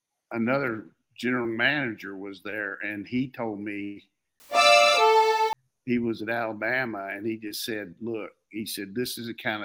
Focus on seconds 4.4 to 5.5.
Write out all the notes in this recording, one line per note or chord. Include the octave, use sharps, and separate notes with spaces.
D5 F5 D6 E6
A4